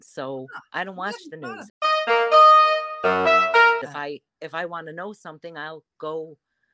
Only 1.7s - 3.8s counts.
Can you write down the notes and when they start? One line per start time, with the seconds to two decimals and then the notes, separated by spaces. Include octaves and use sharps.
1.82 D#5
2.08 A#3
2.32 D#5
3.04 F#2
3.26 E5
3.53 A#4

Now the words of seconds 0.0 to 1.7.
So I don't watch the news.